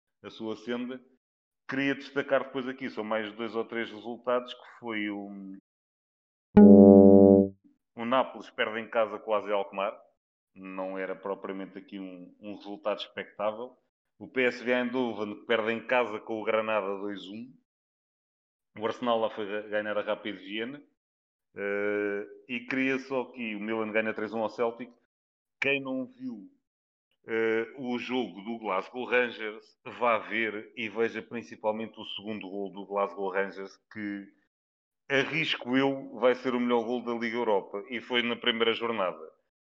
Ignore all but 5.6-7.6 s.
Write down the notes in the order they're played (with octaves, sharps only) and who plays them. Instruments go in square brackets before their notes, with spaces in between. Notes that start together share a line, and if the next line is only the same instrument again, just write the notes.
[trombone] G2 [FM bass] G#3